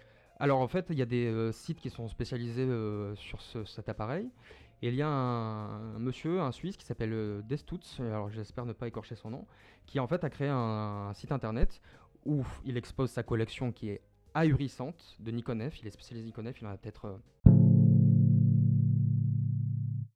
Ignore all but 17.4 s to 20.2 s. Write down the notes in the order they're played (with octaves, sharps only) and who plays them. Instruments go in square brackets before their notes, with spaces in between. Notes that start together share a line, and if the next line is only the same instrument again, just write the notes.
[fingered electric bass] A2 C#3 F3 A3